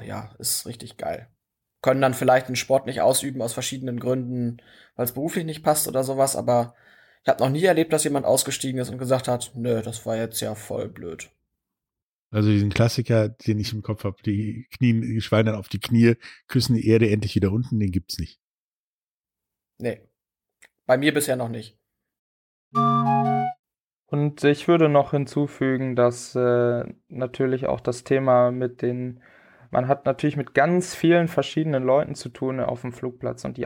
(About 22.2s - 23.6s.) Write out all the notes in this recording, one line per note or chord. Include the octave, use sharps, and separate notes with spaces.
C#3 A#3 D6
G#5
F#5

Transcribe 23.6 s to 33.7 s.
Und ich würde noch hinzufügen, dass äh, natürlich auch das Thema mit den, man hat natürlich mit ganz vielen verschiedenen Leuten zu tun auf dem Flugplatz und die